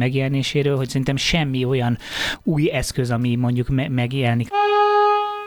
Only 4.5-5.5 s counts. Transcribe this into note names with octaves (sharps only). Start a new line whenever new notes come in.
G#4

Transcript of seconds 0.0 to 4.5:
megjelenéséről, hogy szerintem semmi olyan új eszköz, ami mondjuk me- megjelenik